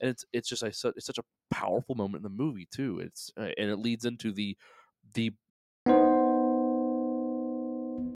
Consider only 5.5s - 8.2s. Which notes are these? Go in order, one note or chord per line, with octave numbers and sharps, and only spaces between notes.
B3 D#4 C5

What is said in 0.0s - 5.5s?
and it's it's just a, su- it's such a powerful moment in the movie too. It's uh, and it leads into the the